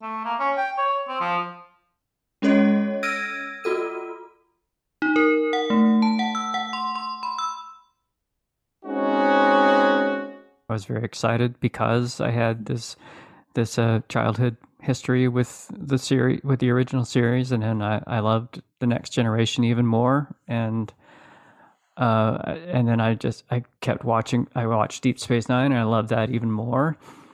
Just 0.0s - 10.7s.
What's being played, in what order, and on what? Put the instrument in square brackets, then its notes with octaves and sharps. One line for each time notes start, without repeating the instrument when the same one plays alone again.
[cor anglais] A3
A#3
C#4
G5
C#5
C4
F3
[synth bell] G#3 C#4 A4 C#5 D#5
E6 F6 G#6 A#6 D7 D#7
F4 F#4 A4 D#7
D#4
A#4
F#5
A3
A5
F#5
E6
F#5
C6
C6
B5
E6
[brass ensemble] G#3 C4 C#4 D#4 F#4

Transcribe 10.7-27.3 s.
was very excited because I had this this uh, childhood history with the series, with the original series, and then I, I loved the next generation even more. And uh, and then I just I kept watching. I watched Deep Space Nine, and I loved that even more.